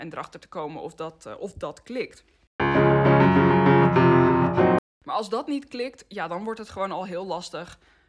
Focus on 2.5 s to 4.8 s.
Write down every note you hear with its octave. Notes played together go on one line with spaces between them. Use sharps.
C#2
C#3 F3 G#3 C#4
C#2
C#3 F3 G#3 C#4
F#2
C#3 F3
F#2
C#3 F3
F2
C3 F3
F2
C3 F3
A#1
A#2 F#3 C4 D#4